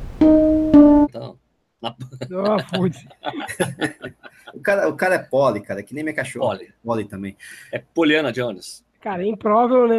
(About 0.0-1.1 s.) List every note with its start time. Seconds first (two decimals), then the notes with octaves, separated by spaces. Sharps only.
0.21 D#4
0.74 D4